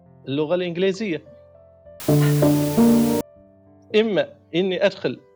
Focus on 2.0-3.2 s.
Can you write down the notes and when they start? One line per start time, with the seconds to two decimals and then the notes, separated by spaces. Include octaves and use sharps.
2.08 D3
2.42 D4
2.77 A#3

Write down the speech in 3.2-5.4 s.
إما إني أدخل